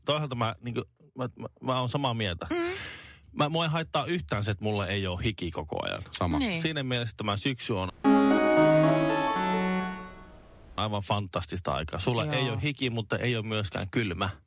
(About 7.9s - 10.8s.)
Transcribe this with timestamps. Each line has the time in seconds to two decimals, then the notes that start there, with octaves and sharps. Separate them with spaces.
8.04 G#3 C#4
8.30 D#4 F#4
8.57 D#3 D#4
8.83 C#4 E4
9.09 A4
9.36 F#3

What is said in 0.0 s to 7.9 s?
Toisaalta mä, niin kuin, mä, mä, mä oon samaa mieltä. Mm. Mä, mua ei haittaa yhtään se, että mulla ei ole hiki koko ajan. Sama. Niin. Siinä mielessä tämä syksy on